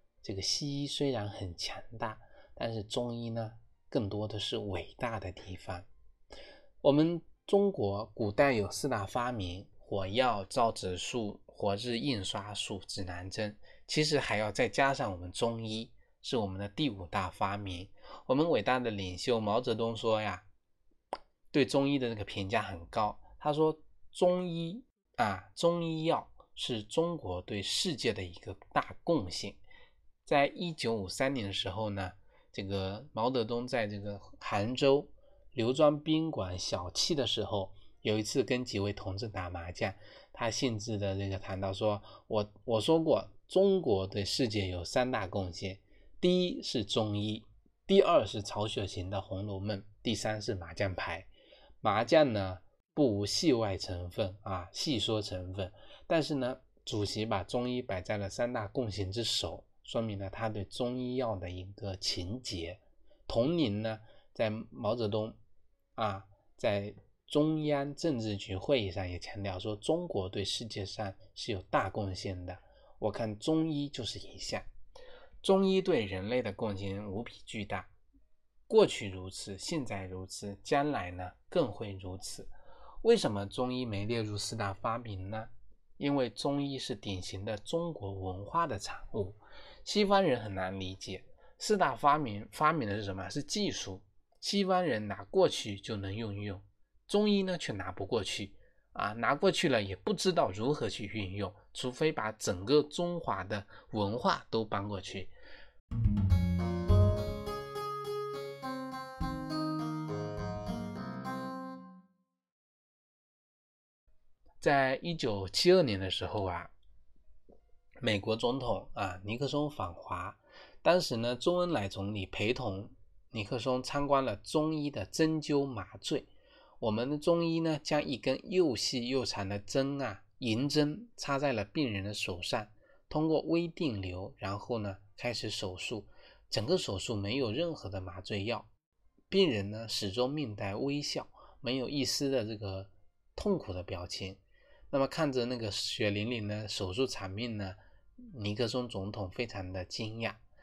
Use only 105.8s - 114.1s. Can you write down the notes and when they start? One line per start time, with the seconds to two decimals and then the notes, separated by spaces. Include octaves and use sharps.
105.91 A#2
106.04 G#2
106.17 F#2
106.30 F2 C#4
106.59 A#2
106.88 F#2 G#3
107.08 G#2
107.17 C#4
107.27 C#3
107.46 C#3 G#4
107.75 G#4
108.05 G#4
108.34 C#4
108.63 C4
108.92 C4
109.20 D#3 C4
109.50 D#4
109.79 A#3
110.08 G#2
110.37 G#2 F3
110.56 F3
110.66 F#3 A#3
110.96 C2
111.25 C4